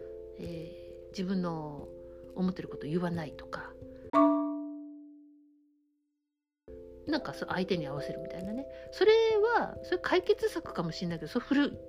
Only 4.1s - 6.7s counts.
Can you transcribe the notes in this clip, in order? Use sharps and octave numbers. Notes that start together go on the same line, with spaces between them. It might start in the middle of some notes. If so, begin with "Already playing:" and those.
D4 E5 C#6 D6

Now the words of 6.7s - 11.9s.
なんか相手に合わせるみたいなね。それはそれ解決策かもしれないけどそれ古